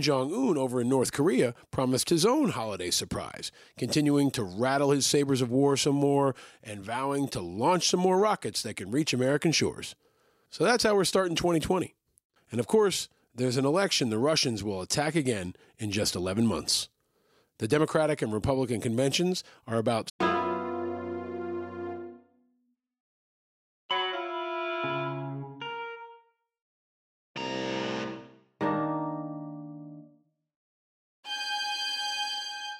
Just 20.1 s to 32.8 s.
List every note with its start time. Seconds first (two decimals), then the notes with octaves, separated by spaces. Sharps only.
20.20 F#2 B3 E4 F4
23.91 F#3 B5
24.13 E4 F4
24.84 C#3
25.62 A#4
27.37 C2 A2 A#5
28.61 D#3 A#3 D4 D#4
31.27 G#5 G6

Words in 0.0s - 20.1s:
Jong un over in North Korea promised his own holiday surprise, continuing to rattle his sabers of war some more and vowing to launch some more rockets that can reach American shores. So that's how we're starting 2020. And of course, there's an election the Russians will attack again in just 11 months. The Democratic and Republican conventions are about